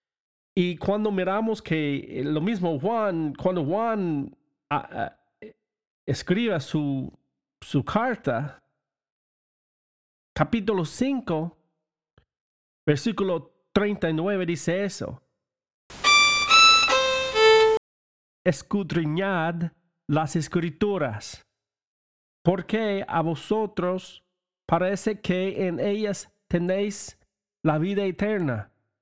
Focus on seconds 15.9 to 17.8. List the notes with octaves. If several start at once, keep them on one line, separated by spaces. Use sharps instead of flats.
D6
E6
C5
A4